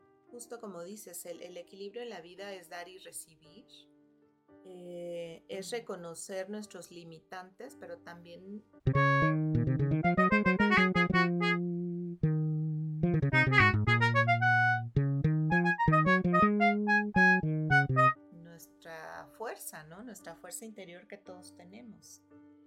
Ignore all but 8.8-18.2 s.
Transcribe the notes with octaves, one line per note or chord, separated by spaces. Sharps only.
C3
C#3 C#5
D#3
A#2
C3
C#3
D#3
F3 F5
F#3 D#5
G#3 C5
F#3 C5
G#3 A#4
F#4
F#3 G#4
F3 G#4
F#3
F3 F#4
G#4
D#3
F3
D#3
C#3
C3 D#4
C3
G#4
G#2 F#4
G#2
A#2 G#4
A#4
C#5
F5
F#5
C#3
D#3
F3 G#5
G#5
A#5
D#3 D#5
F#3 C#5
F3
D#5
G#3
F5
G#5
F#3 G#5
D#3
C#3 F#5
C3
D#5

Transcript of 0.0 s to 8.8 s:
justo como dices, el, el, equilibrio en la vida es dar y recibir. Eh, es reconocer nuestros limitantes, pero también